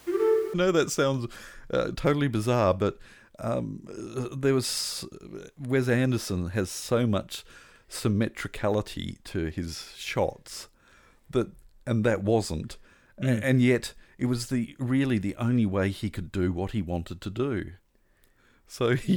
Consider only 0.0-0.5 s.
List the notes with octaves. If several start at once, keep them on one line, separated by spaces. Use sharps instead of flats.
F4
G4
A4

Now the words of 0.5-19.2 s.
know that sounds uh, totally bizarre, but um, there was Wes Anderson has so much symmetricality to his shots that, and that wasn't, Mm. and yet it was the really the only way he could do what he wanted to do. So he.